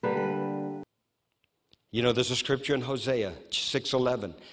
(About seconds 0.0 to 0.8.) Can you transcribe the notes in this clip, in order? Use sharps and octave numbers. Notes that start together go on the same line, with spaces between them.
D3 G3 A#3 B4
B4